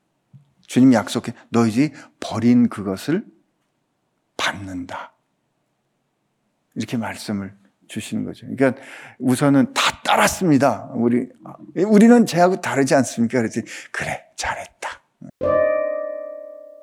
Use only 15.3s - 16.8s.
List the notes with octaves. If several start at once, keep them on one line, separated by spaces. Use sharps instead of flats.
C5 D5 D#5